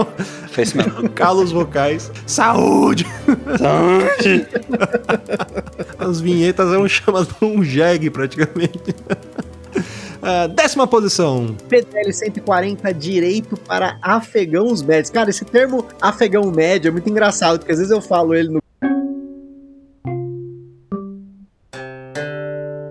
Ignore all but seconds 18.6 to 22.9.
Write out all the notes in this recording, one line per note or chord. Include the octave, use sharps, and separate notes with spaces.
C4 C#4 F#4 C#5
C3 F4
G3
C3
D3